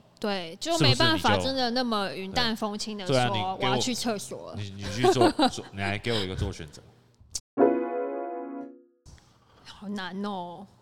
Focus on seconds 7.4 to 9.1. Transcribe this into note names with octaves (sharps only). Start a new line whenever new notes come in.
B3 C#4 E4 F4 G#4 B4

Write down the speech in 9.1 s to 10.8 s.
好难哦，